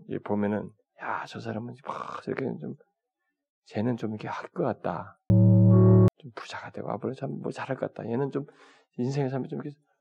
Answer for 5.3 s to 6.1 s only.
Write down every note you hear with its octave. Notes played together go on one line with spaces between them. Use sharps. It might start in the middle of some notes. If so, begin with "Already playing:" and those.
Already playing: A2 F#3
F#4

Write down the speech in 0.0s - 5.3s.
보면은 야 저 사람은 막 이렇게 좀 쟤는 좀 이렇게 할 것 같다.